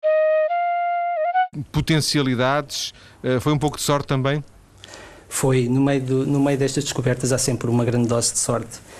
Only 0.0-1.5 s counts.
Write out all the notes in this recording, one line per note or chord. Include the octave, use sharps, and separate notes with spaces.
D#5
F5
D#5
F5
F#5